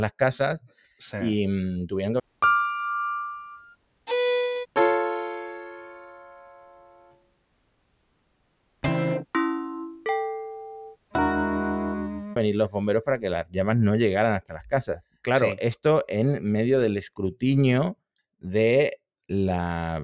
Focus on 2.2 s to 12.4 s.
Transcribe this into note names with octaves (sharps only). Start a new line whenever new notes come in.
D6 F6
B4
F4 A4 C#5
C#3 E3 C4 C5 E5
C#4 E4 C6 E6
A4 G5
D#2 G#3 D4 E4 F#4 A#4 A#5